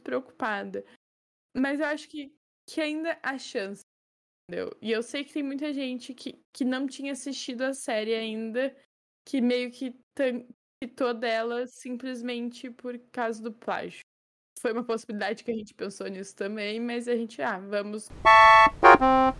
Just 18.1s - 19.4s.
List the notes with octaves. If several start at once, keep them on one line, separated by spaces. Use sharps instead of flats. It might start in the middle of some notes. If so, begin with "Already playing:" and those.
E5 A5 C#6
F4 F#4 G#4 A#4 C#5 G5
C4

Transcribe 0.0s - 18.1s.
preocupada. Mas eu acho que, que ainda há chance, entendeu? E eu sei que tem muita gente que, que não tinha assistido a série ainda, que meio que citou dela simplesmente por causa do plágio. Foi uma possibilidade que a gente pensou nisso também, mas a gente, ah, vamos